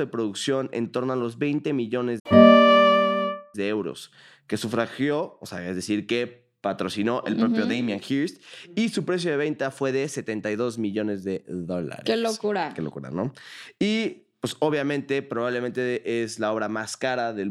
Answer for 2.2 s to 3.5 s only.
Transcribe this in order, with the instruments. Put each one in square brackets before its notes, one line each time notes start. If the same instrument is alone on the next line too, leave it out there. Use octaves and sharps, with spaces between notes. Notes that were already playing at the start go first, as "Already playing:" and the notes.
[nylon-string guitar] G3 A#3 D#5 [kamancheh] D5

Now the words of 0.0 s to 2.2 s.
de producción en torno a los 20 millones